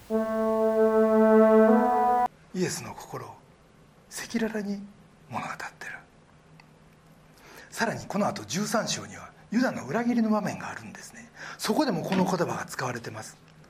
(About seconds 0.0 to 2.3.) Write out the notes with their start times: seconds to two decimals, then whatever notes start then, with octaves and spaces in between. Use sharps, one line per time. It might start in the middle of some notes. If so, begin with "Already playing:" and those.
0.12 A3
1.68 B3